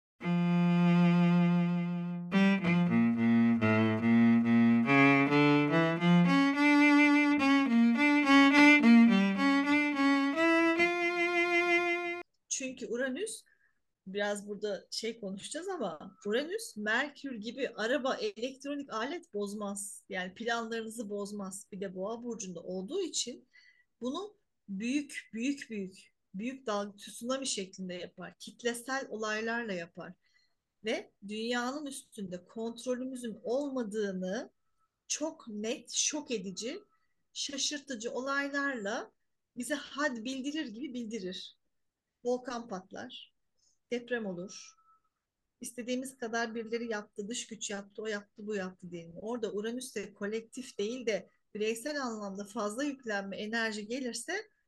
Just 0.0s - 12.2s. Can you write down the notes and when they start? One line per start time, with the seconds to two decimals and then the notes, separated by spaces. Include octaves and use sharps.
0.21 F3
2.32 G3
2.61 F3
2.89 A#2
3.16 A#2
3.59 A2
4.01 A#2
4.44 A#2
4.86 C#3
5.29 D3
5.71 E3
5.99 F3
6.26 C#4
6.55 D4
7.39 C#4
7.68 A#3
7.97 D4
8.25 C#4
8.53 D4
8.81 A#3
9.09 G3
9.37 C#4
9.65 D4
9.94 C#4
10.35 E4
10.78 F4